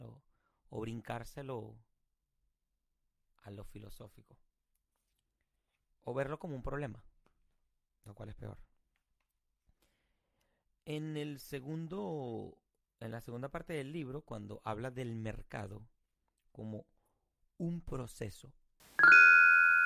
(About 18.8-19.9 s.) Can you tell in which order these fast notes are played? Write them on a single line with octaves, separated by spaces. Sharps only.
G#6 F6 F#6 D#7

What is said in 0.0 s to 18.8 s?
o, o brincárselo a lo filosófico o verlo como un problema, lo cual es peor. En el segundo, en la segunda parte del libro, cuando habla del mercado como un proceso,